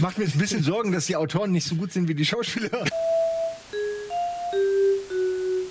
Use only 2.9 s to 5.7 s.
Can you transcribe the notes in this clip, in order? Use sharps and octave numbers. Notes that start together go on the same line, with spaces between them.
E5
G#4
F5
G4
F#4